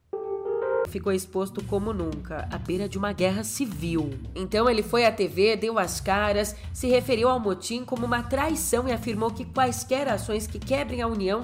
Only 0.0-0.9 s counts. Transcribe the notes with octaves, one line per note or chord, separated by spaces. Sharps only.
G4 A4
G#4 A#4
A#4 C5